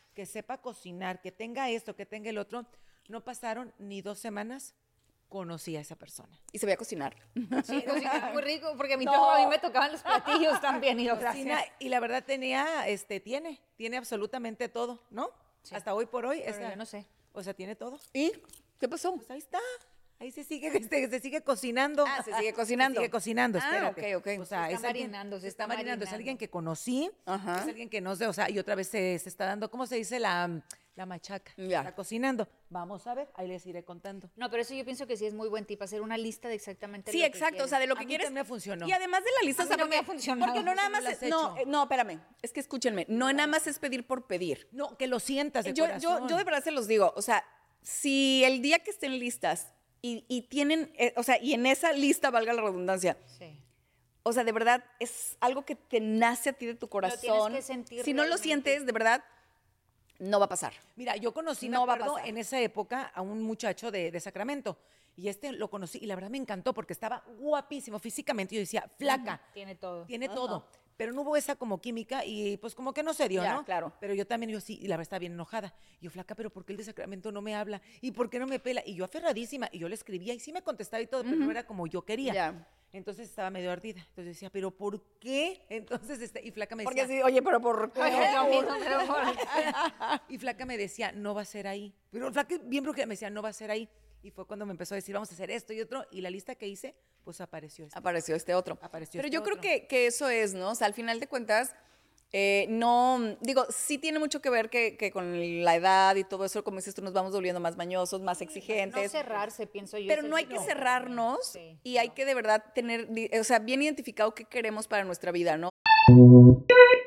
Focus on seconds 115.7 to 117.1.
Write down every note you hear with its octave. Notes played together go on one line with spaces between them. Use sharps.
A5
B2
B4